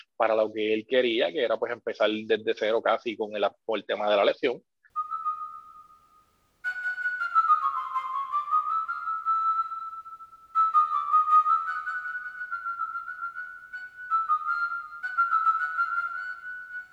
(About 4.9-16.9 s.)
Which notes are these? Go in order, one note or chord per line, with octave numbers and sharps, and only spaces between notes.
D#6
E6
D#6
F#6
F#6
F#6
F6
E6
D#6
C#6
C6
C6
C#6
D6
D#6
E6
F6
E6
E6
E6
D#6
D6
D#6
D#6
E6
F#6
F#6
F#6
F#6
F#6
F6
F6
E6
F6
F#6
F6
F#6
F#6
E6
D#6
F6
F#6
F6
E6
E6
F#6
F6
F6
F#6
F#6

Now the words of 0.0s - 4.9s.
para lo que él quería, que era pues empezar desde cero casi con el, con el tema de la lesión.